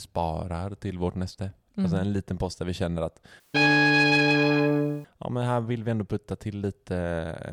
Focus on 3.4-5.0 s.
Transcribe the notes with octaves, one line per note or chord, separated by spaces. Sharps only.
D3 G#5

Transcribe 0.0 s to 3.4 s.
sparar till vårt näste. Mm, Alltså en liten post där vi känner att